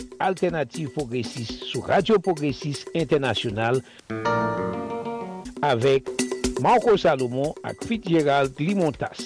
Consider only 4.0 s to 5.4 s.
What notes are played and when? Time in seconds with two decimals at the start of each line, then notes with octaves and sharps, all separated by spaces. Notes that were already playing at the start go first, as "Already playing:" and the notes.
4.10 A2
4.25 A#1 A#4 D5
4.41 A2
4.58 F#2
4.73 A#3
4.90 A#3
5.05 A#3
5.21 F#3